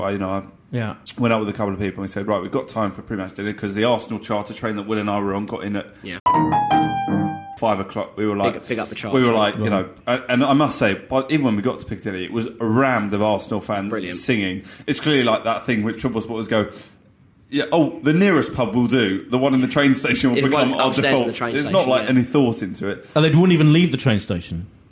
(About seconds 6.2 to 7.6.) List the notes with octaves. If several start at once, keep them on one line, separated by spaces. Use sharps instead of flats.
B5
E1 D#2 D#3 A#5
G#5
E1 D#2 D#3 G5
G#1 G2 D#3